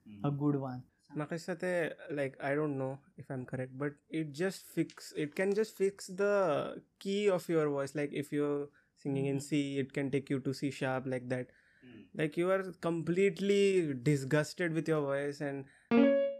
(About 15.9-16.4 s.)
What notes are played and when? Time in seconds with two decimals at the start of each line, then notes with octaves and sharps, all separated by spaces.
15.91 A#3
15.97 C#4
16.03 C#5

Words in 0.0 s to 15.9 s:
a good one Nakesh Sate, like I don't know if I'm correct, but it just fix it can just fix the key of your voice. Like if you're singing in C, it can take you to C sharp like that. Like you are completely disgusted with your voice and